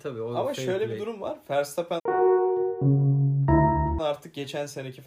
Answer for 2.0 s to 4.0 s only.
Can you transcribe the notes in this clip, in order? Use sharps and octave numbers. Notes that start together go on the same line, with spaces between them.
F#4 A#4
C#3
D2 E4 A#5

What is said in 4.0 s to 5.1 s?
artık geçen seneki